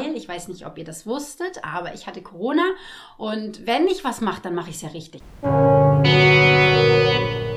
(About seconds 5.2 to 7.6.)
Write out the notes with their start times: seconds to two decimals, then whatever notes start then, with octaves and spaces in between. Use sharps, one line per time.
5.44 A#1 G2 D3 C#4
6.05 F#3 B3
6.66 A#1 A#3 C#5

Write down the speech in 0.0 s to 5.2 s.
weil ich weiß nicht, ob ihr das wusstet, aber ich hatte Corona und wenn ich was mache, dann mache ich es ja richtig.